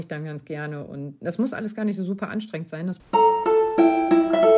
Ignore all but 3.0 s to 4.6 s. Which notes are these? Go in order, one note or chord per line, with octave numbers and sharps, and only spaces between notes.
A4 A#5
A4 A5
E4 G5
E4
E5
A4